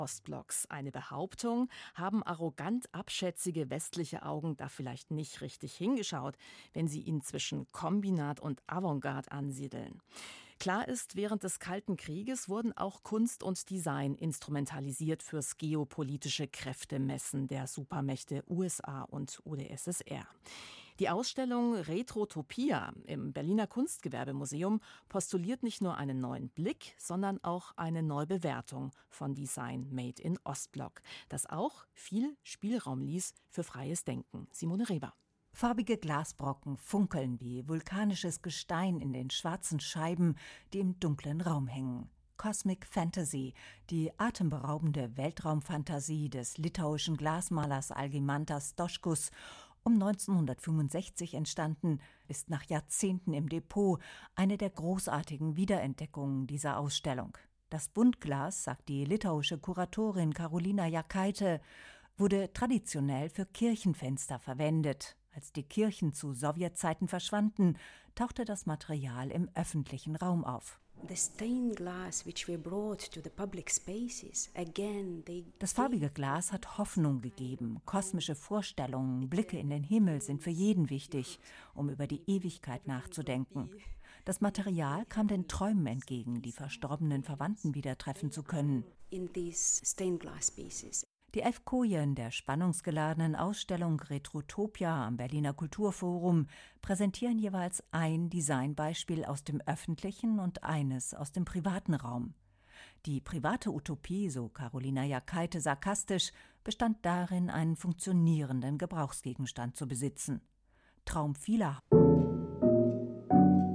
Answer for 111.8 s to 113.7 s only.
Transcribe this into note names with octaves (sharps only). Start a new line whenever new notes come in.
E2 C#3 F3 G#3 A4
A#2 G3 B3 D#5
F#2 D3 F#3 B3 D4 F#5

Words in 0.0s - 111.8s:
Ostblocks. Eine Behauptung, haben arrogant abschätzige westliche Augen da vielleicht nicht richtig hingeschaut, wenn sie ihn zwischen Kombinat und Avantgarde ansiedeln. Klar ist, während des Kalten Krieges wurden auch Kunst und Design instrumentalisiert fürs geopolitische Kräftemessen der Supermächte USA und UdSSR. Die Ausstellung Retrotopia im Berliner Kunstgewerbemuseum postuliert nicht nur einen neuen Blick, sondern auch eine Neubewertung von Design Made in Ostblock, das auch viel Spielraum ließ für freies Denken. Simone Reber. Farbige Glasbrocken funkeln wie vulkanisches Gestein in den schwarzen Scheiben, die im dunklen Raum hängen. Cosmic Fantasy, die atemberaubende Weltraumfantasie des litauischen Glasmalers Algimantas Doschkus, um 1965 entstanden, ist nach Jahrzehnten im Depot eine der großartigen Wiederentdeckungen dieser Ausstellung. Das Buntglas, sagt die litauische Kuratorin Karolina Jakaite, wurde traditionell für Kirchenfenster verwendet. Als die Kirchen zu Sowjetzeiten verschwanden, tauchte das Material im öffentlichen Raum auf. Das farbige Glas hat Hoffnung gegeben. Kosmische Vorstellungen, Blicke in den Himmel sind für jeden wichtig, um über die Ewigkeit nachzudenken. Das Material kam den Träumen entgegen, die verstorbenen Verwandten wieder treffen zu können. Die elf Kojen der spannungsgeladenen Ausstellung Retrotopia am Berliner Kulturforum präsentieren jeweils ein Designbeispiel aus dem öffentlichen und eines aus dem privaten Raum. Die private Utopie, so Carolina Jakaite sarkastisch, bestand darin, einen funktionierenden Gebrauchsgegenstand zu besitzen. Traum vieler